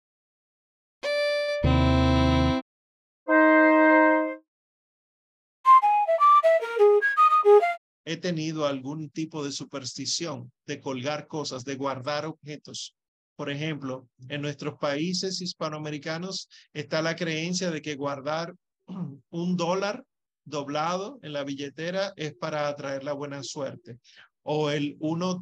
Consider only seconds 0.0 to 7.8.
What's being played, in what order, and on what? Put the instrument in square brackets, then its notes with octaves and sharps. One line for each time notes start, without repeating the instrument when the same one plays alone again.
[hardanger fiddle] D5
[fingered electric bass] D#2 C3 D#3 [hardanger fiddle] C4 E4
[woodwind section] D#4 C5
[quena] C6
G#5
E5
D6
E5
A#4
G#4
G#6
D#6
D#6
G#4
F5